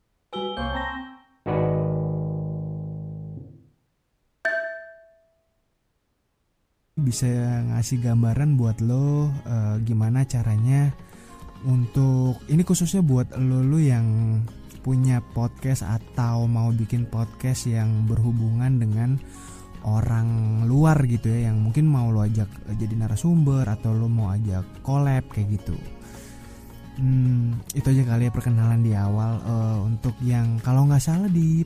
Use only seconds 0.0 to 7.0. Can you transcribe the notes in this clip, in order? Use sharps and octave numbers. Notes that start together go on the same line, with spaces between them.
G3 F#4 B4 G#5 E6 G7
C2 A#3 C5 C#5 C#6 G6
C4 A5 A#5 A#6
G#1 D#4 F#4 B4 D5 F#5
E5 G6 A6